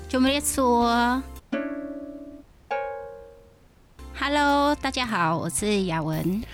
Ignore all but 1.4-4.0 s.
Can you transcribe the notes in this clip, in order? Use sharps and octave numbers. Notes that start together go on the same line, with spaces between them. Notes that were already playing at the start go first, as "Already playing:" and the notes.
C#4 D4 E4 C#5
A#4 C5 C#5 G#5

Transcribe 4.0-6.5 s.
，Hello，大家好，我是雅文。